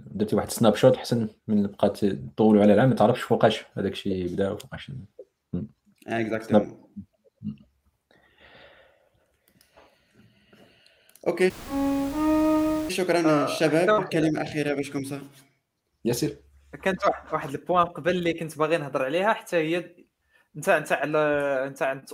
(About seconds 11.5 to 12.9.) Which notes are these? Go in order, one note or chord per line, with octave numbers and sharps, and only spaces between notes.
C#4
D#4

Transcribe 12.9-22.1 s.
شكرا الشباب كلمة أخيرة باش comme ça. ياسر. كانت واحد ال point قبل اللي كنت باغي نهضر عليها حتى هي انت انت على انت